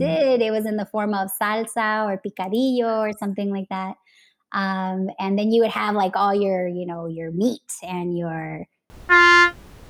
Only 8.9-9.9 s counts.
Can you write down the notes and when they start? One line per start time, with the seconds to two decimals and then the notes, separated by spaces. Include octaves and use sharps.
9.11 F4